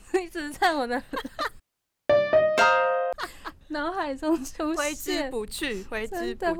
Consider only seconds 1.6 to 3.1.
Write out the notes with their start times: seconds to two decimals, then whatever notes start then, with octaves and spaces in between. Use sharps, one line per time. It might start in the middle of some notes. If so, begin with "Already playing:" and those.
2.09 D5
2.33 D#5
2.58 C5 F5 A#5 D#6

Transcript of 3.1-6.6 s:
脑海中出挥之，不去，挥之真的不去。